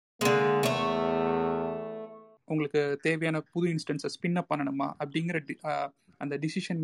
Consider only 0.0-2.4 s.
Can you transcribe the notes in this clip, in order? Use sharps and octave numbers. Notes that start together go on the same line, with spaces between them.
D3 G#3 A#3
E2 A3 C#5